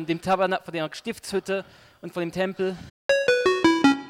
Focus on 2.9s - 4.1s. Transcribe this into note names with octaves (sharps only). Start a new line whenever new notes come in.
C#5
B4
F#4
E4
C#4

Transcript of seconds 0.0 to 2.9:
dem Tabernak, von der Stiftshütte und von dem Tempel.